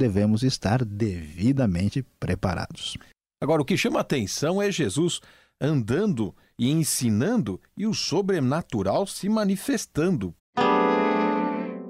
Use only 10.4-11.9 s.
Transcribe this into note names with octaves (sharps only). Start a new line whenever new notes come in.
F#3 G3 A3 B3 C4 D4 G#4